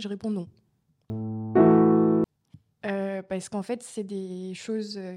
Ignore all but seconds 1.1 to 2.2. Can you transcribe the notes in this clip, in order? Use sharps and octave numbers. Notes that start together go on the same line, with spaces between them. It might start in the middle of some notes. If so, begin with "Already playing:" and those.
Already playing: A2 A3
E3 A3 F#4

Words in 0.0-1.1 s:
Je réponds non.